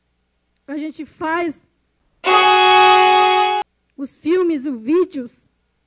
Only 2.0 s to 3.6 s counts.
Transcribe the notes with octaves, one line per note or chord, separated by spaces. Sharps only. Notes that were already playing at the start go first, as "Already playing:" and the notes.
F#4 G#4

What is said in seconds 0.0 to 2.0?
a gente faz